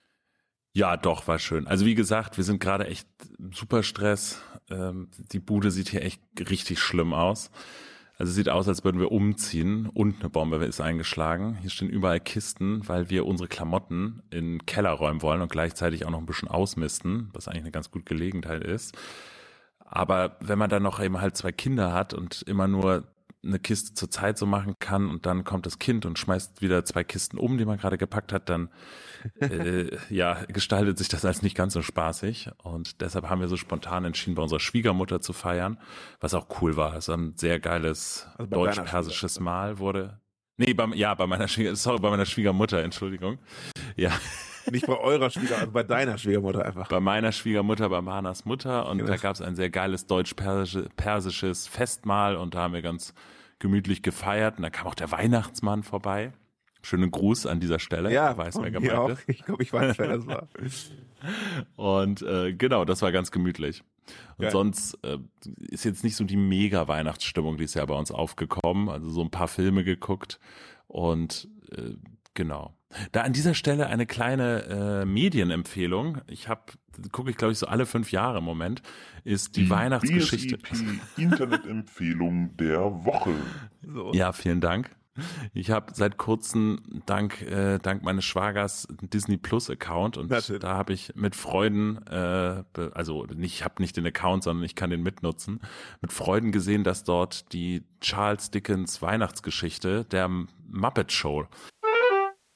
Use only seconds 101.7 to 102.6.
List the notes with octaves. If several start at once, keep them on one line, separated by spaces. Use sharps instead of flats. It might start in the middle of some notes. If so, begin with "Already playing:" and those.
A4
A#4
B4
G4